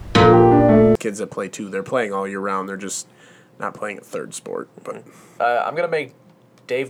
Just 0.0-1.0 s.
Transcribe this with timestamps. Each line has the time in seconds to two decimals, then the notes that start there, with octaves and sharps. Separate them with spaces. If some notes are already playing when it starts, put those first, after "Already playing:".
0.15 A#2 F3
0.33 G4
0.51 D4
0.69 A3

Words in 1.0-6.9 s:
kids that play two, they're playing all year round. They're just not playing a third sport. But Uh, I'm gonna make Dave